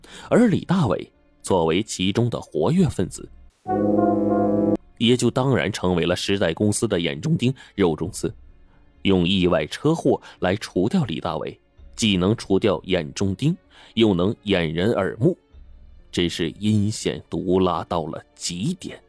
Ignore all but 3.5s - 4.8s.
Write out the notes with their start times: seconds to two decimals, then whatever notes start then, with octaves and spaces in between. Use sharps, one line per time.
3.67 A1 G#2 E3 F#4
3.97 F4
4.29 F4